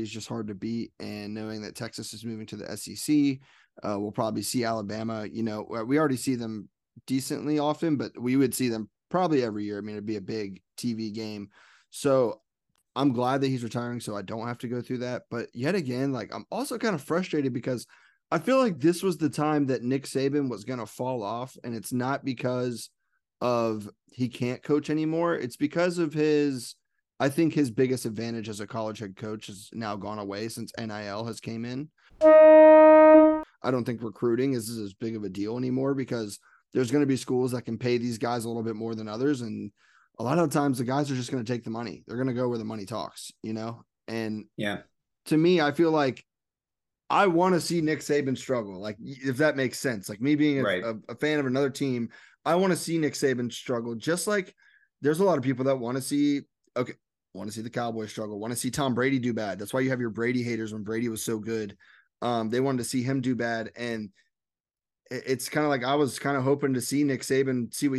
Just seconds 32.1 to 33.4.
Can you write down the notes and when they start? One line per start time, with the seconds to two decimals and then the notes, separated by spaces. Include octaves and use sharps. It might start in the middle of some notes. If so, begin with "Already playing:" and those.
32.23 D#4